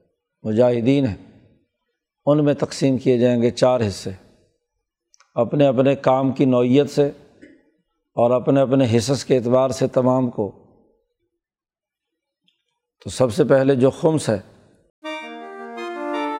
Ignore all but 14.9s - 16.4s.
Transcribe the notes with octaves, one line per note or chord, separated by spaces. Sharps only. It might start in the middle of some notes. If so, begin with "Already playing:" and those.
D#4 A#5 D6
A#3
G4
A#3
F4 C6 D#6
D4
A4 A#5 D6